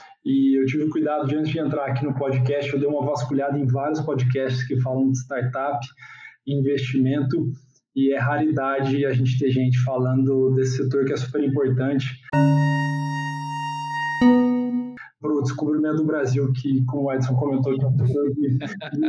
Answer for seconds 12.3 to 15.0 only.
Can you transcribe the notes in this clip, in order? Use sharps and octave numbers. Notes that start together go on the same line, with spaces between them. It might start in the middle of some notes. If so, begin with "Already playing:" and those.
D3 C#4 A#5
B3